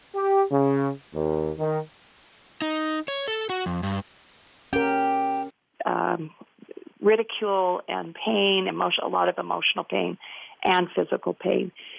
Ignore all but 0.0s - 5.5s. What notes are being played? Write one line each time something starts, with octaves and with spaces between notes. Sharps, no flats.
G4
C#3
D#2
D#3
D#4
C#5
A4
F#4
F2
G2
C#4 G4 A#4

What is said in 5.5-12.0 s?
um, ridicule and pain, emotion, a lot of emotional pain, and physical pain.